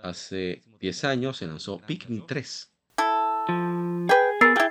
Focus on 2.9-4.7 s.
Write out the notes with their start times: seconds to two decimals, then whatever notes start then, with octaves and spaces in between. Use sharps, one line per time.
2.98 E4 A4
3.49 F3
4.09 G#4 B4 G5
4.41 B3 G#4 A#4 E6 A6 C7
4.56 E4 F4 G#4 G5